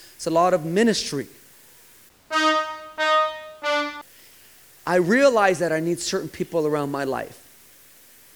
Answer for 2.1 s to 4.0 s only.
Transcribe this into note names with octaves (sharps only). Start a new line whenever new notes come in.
D#4
D#4
D4